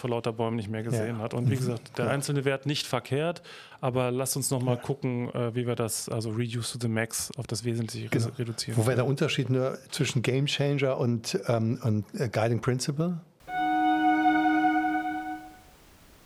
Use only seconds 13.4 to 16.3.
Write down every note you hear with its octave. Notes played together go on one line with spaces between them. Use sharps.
D#4 F#5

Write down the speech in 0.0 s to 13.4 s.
vor lauter Bäumen nicht mehr gesehen ja. hat. Und wie mhm. gesagt, der ja. einzelne Wert nicht verkehrt, aber lasst uns nochmal mal gucken, äh, wie wir das, also Reduce to the Max auf das Wesentliche genau. reduzieren. Wo wäre der Unterschied nur zwischen Game Changer und, ähm, und äh, Guiding Principle?